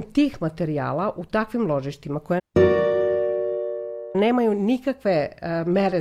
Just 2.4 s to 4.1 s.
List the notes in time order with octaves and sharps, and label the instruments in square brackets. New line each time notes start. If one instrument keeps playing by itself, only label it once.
[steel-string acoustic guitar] F#4 A#4 D5